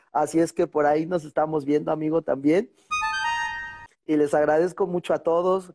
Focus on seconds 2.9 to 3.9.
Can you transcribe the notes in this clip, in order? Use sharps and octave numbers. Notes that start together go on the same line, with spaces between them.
D#6
A5
G6
A#5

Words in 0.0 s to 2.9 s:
Así es que por ahí nos estamos viendo, amigo, también.